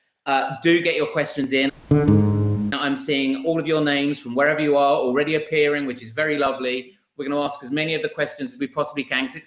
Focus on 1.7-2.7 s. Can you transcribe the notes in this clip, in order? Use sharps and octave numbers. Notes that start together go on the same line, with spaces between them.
D3
G#2